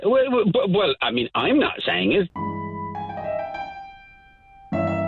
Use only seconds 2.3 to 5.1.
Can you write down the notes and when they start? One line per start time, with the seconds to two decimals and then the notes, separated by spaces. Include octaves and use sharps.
2.35 G2 E3 G#3 B5
2.95 G#5
3.09 G5
3.17 D#5
3.24 E5
3.39 G5
3.54 G5
4.72 G2 E3 A#3 C#4 E5
4.87 E5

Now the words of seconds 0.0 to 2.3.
Well, well, I mean, I'm not saying it.